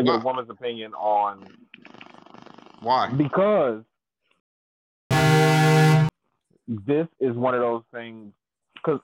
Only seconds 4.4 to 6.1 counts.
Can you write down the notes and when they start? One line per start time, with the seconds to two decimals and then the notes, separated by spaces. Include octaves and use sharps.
5.11 C3 D#3